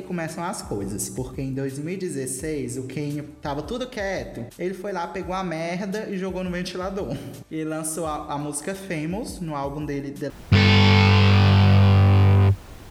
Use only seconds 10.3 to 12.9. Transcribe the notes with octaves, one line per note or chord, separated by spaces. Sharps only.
G2 A4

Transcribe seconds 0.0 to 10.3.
começam as coisas, porque em 2016 o Kanye tava tudo quieto. Ele foi lá, pegou a merda e jogou no ventilador. Ele lançou a, a música Famous no álbum dele The